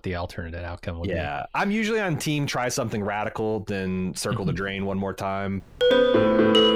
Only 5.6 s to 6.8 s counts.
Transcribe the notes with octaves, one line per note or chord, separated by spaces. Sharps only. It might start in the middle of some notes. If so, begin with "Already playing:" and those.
B4
B3 C5
A2
A2
A4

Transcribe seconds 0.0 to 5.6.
the alternate outcome will yeah. be. Yeah, I'm usually on team try something radical, then circle the drain one more time.